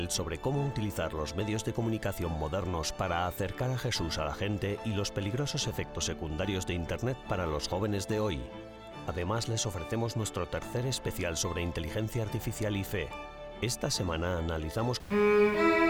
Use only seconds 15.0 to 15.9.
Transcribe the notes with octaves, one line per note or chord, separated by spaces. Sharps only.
G#3
E4